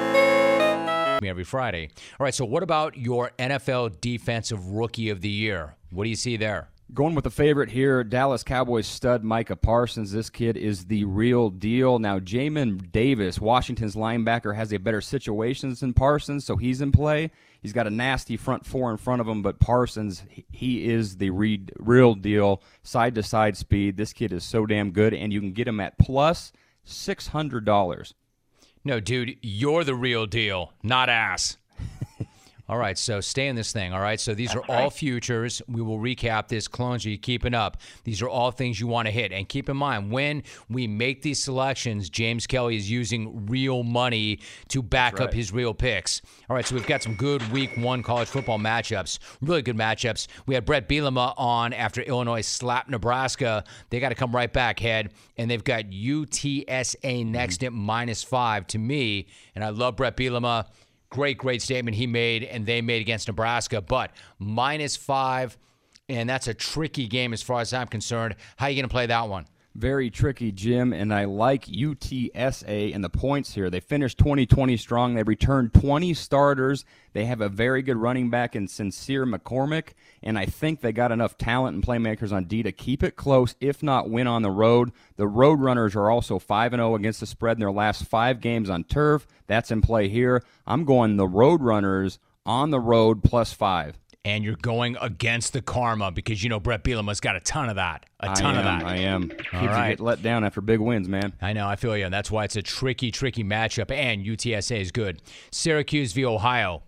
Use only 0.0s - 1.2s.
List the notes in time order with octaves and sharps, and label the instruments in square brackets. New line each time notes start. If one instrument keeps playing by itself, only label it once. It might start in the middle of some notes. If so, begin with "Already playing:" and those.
Already playing: [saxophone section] A2 E3 C4
C#5
D#5
E5
C#3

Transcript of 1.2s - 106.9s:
me every Friday. All right, so what about your NFL Defensive Rookie of the Year? What do you see there? Going with the favorite here, Dallas Cowboys stud Micah Parsons. This kid is the real deal. Now, Jamin Davis, Washington's linebacker, has a better situations than Parsons, so he's in play. He's got a nasty front four in front of him, but Parsons, he- is the re- real deal. Side to side speed. This kid is so damn good, and you can get him at plus $600. No, dude, you're the real deal, not ass. all right, so stay in this thing. All right, so these are all futures. We will recap this. Clones, are you keeping up? These are all things you want to hit. And keep in mind, when we make these selections, James Kelly is using real money to back up his real picks. All right, so we've got some good week one college football matchups. Really good matchups. We had Brett Bielema on after Illinois slapped Nebraska. They got to come right back, head. And they've got UTSA next mm-hmm. at minus five to me. And I love Brett Bielema. Great, great statement he made and they made against Nebraska. But minus five, and that's a tricky game as far as I'm concerned. How are you going to play that one? Very tricky, Jim, and I like UTSA and the points here. They finished 2020 strong. They returned 20 starters. They have a very good running back in Sincere McCormick, and I think they got enough talent and playmakers on D to keep it close, if not win on the road. The Roadrunners are also 5 0 against the spread in their last five games on turf. That's in play here. I'm going the Roadrunners on the road plus five and you're going against the karma because you know Brett Bielema's got a ton of that, a ton I of that. I am. All right. get let down after big wins, man. I know, I feel you, and that's why it's a tricky, tricky matchup. And UTSA is good. Syracuse v Ohio,